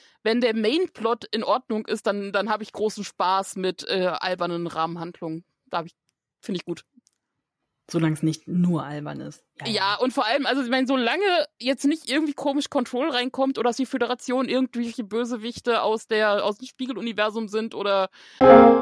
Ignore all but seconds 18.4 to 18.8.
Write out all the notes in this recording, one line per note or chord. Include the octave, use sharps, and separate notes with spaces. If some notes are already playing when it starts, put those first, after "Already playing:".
A#3 C4 G#4 C5